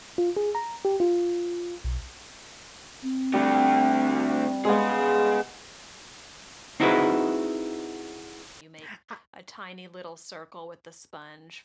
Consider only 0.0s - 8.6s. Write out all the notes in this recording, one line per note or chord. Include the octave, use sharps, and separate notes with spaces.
F4
G#4
A#5
G4
F4
B1
C4
D3 G3 A3
G#3 B3 G#4 F5
C4 D#4 E4 F#4 G#4 B4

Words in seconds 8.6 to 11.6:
you make a tiny little circle with the sponge